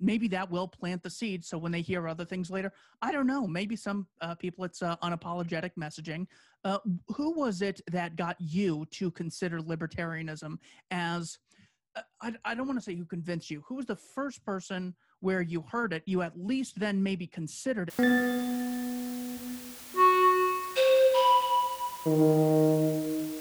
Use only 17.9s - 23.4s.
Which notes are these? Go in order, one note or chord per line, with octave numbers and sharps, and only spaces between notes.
B3 A6
F#4
C5
B5
D#3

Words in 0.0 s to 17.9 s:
Maybe that will plant the seed. So when they hear other things later, I don't know. Maybe some uh, people it's uh, unapologetic messaging. who was it that got you to consider libertarianism as? I, I don't want to say who convinced you. Who was the first person where you heard it, you at least then maybe considered